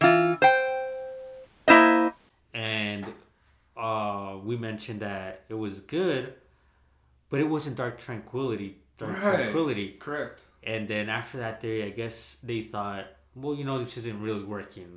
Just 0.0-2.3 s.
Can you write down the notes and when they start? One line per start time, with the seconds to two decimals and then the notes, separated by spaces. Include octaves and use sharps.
0.01 E3 F4
0.42 C5 G5
1.68 A#3 E4 C5 D#5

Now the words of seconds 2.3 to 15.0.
And uh, we mentioned that it was good, but it wasn't Dark Tranquillity. Dark Right. Tranquility. correct. And then after that, they I guess they thought, well, you know, this isn't really working.